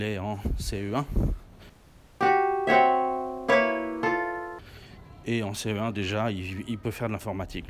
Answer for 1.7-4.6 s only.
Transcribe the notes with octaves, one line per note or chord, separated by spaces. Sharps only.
F#4 G4
C4 F#4 C#5 E5
A#3 E4 B4 C#5
F4 A4